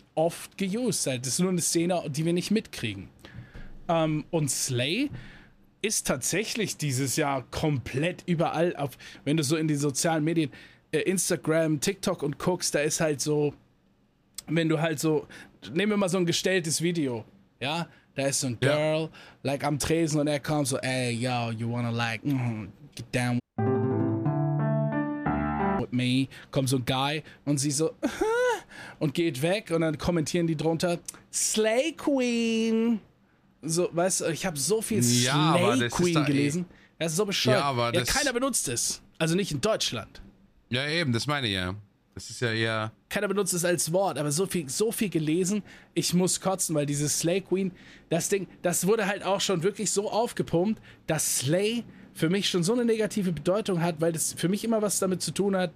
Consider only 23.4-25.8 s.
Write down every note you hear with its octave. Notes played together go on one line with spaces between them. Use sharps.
A2 G4
C3
A2
C3
A2 E3
C3
A2
D3 E4
A3
D4
D2
G3